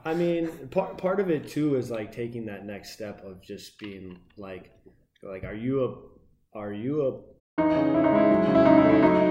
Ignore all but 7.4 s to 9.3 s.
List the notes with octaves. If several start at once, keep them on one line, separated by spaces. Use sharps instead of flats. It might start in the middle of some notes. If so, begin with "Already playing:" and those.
E3 D#4
C#3
C#3 E4
D#4
G#3 E4
F#3
C#3
E4
C#3 D#4
E4
A3
E4
F#3 D#4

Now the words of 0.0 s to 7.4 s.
I mean, part part of it too is like taking that next step of just being like like are you a are you a